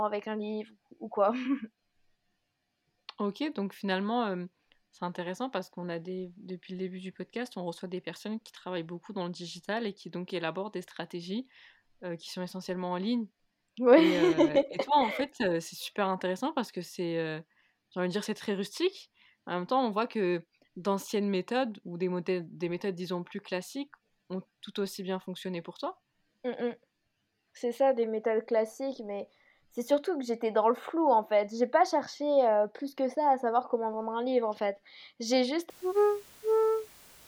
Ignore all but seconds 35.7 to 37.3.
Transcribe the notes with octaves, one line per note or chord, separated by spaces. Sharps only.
F#4
G#4
A4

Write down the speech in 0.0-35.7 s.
avec un livre ou quoi. ok donc finalement euh, c'est intéressant parce qu'on a des depuis le début du podcast, on reçoit des personnes qui travaillent beaucoup dans le digital et qui donc élaborent des stratégies euh, qui sont essentiellement en ligne. Ouais. Et, euh, et, toi, en fait, euh, c'est super intéressant parce que c'est, j'ai envie de dire, c'est très rustique. En même temps, on voit que d'anciennes méthodes ou des, des méthodes, disons, plus classiques ont tout aussi bien fonctionné pour toi. Mmh, mmh. C'est ça, des méthodes classiques, mais c'est surtout que j'étais dans le flou en fait. J'ai pas cherché euh, plus que ça à savoir comment vendre un livre en fait. J'ai juste